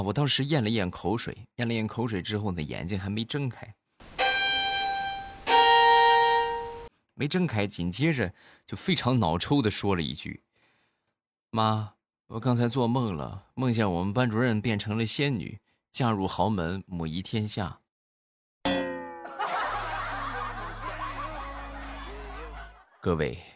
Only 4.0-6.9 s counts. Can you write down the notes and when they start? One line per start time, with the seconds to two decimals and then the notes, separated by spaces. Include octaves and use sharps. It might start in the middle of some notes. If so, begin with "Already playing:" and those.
4.18 G5
5.47 A#4 G5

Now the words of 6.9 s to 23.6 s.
没睁开，紧接着就非常脑抽的说了一句：“妈，我刚才做梦了，梦见我们班主任变成了仙女，嫁入豪门，母仪天下。”各位。